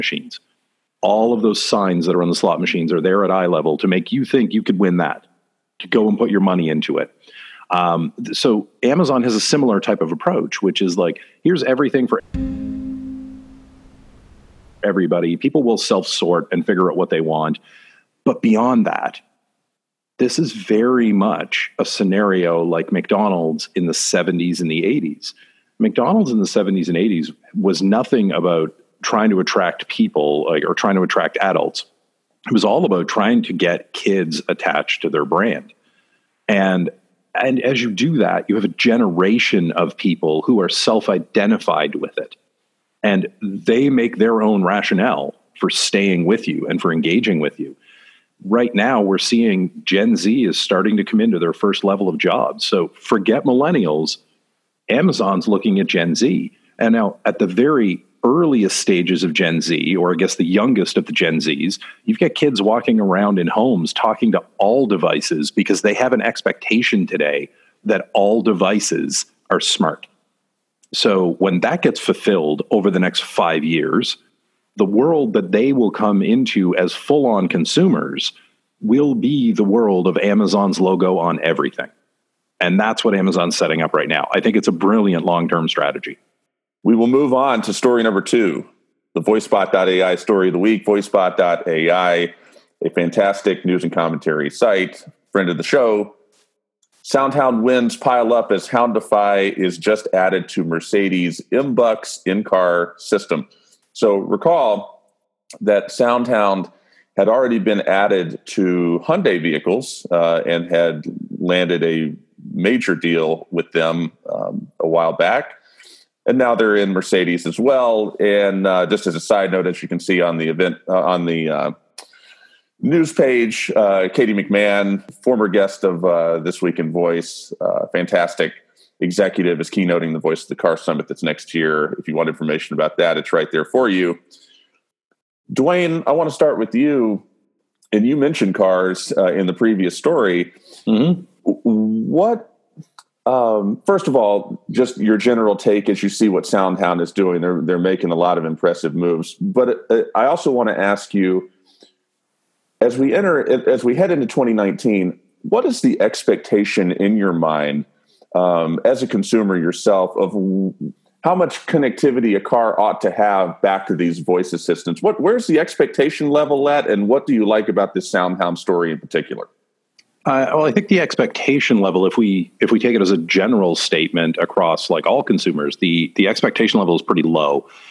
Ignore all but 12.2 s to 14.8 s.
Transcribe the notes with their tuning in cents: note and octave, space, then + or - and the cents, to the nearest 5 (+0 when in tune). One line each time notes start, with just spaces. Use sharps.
G#3 +0 C4 +15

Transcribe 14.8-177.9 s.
everybody. People will self sort and figure out what they want. But beyond that, this is very much a scenario like McDonald's in the 70s and the 80s. McDonald's in the 70s and 80s was nothing about trying to attract people like, or trying to attract adults. It was all about trying to get kids attached to their brand. And and as you do that, you have a generation of people who are self identified with it. And they make their own rationale for staying with you and for engaging with you. Right now, we're seeing Gen Z is starting to come into their first level of jobs. So forget millennials. Amazon's looking at Gen Z. And now, at the very earliest stages of Gen Z, or I guess the youngest of the Gen Zs, you've got kids walking around in homes talking to all devices because they have an expectation today that all devices are smart. So when that gets fulfilled over the next five years, the world that they will come into as full on consumers will be the world of Amazon's logo on everything. And that's what Amazon's setting up right now. I think it's a brilliant long term strategy. We will move on to story number two the VoiceBot.ai story of the week. VoiceBot.ai, a fantastic news and commentary site, friend of the show. Soundhound wins pile up as Houndify is just added to Mercedes MBUX in car system. So recall that Soundhound had already been added to Hyundai vehicles uh, and had landed a major deal with them um, a while back and now they're in Mercedes as well. And uh, just as a side note, as you can see on the event uh, on the uh, news page, uh, Katie McMahon, former guest of uh, this week in Voice, uh, fantastic executive, is keynoting the Voice of the Car Summit that's next year. If you want information about that, it's right there for you. Duane, I want to start with you. And you mentioned cars in the previous story. Mm-hmm. What um, first of all, just your general take as you see what Soundhound is doing. They're they're making a lot of impressive moves. But uh, I also want to ask you, as we enter, as we head into 2019, what is the expectation in your mind um, as a consumer yourself of how much connectivity a car ought to have back to these voice assistants? What where's the expectation level at, and what do you like about this Soundhound story in particular? Uh, well, I think the expectation level, if we if we take it as a general statement across like all consumers, the the expectation level is pretty low.